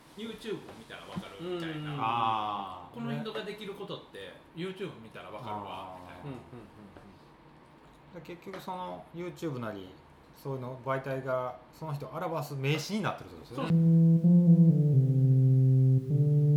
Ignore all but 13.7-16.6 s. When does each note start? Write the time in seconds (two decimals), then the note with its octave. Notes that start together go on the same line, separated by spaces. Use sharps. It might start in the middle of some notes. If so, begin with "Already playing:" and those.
Already playing: E3
14.24 F3
14.47 E3
14.70 D3
14.93 C3
16.10 D3